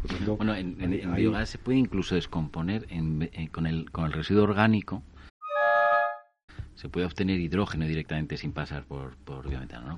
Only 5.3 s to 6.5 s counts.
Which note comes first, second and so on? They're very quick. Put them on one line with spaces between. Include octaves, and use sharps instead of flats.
D#6 D5 G#5 F5